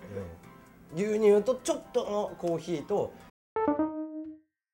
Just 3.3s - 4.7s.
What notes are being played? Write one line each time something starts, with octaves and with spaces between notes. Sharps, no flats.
A4
D4
D#4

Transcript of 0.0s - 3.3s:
牛乳とちょっとのコーヒーと